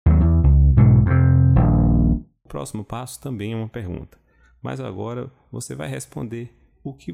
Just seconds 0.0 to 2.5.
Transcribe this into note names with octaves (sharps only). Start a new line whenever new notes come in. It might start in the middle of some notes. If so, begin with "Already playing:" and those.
D#2 F#3
E2
C#2
B1 G#2 B2 D3
F2 C3
D#1 A#1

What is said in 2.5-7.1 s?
próximo passo também é uma pergunta, mas agora você vai responder o que